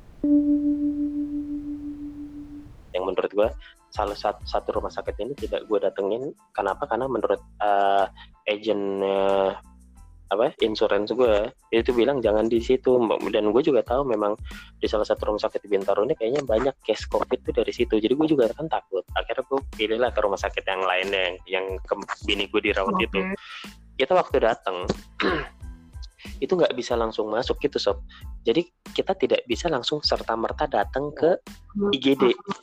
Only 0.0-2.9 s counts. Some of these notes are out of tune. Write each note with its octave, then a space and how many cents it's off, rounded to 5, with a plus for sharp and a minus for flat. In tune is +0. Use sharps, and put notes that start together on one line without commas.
D4 -15